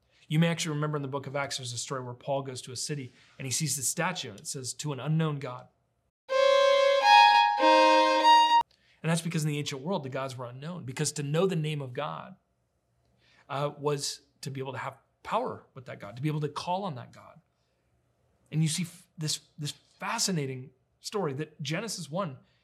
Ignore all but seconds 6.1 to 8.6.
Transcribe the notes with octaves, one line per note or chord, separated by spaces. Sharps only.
C5 C#5
G#5 A#5
D#4 C5
A#5